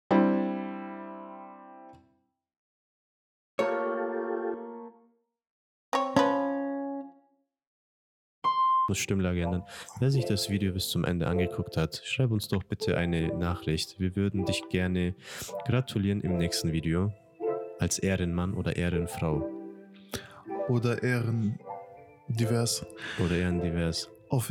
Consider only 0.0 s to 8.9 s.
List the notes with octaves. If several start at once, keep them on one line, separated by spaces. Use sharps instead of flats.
G3 C4 D4 E4
A3 A#3 F4 G4 A4 C#5
C4 C#5
F3 C#4 B4
C6